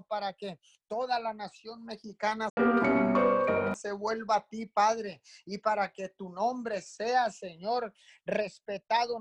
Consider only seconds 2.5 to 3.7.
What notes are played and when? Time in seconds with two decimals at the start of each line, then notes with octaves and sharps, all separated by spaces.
2.57 A#3 B3 G4 A#4
2.81 C2 B2 C#4 C#7
3.15 B4 C5 D5 C#6
3.47 G1 A#4 D#5 D7